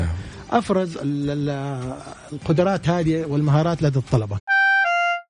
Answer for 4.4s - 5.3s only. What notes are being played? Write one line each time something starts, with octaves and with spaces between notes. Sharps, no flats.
G5
F5